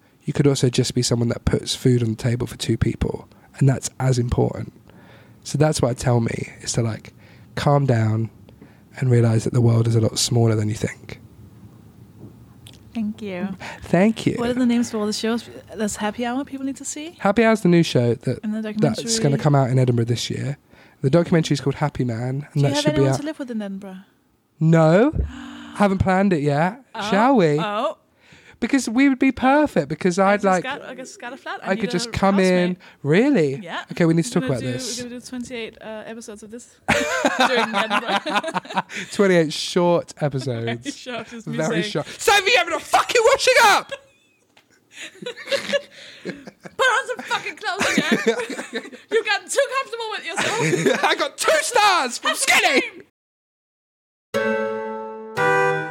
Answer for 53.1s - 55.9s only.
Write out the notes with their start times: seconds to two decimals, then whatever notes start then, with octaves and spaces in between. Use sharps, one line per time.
54.34 A3 C#5
55.37 D#3 G4 B4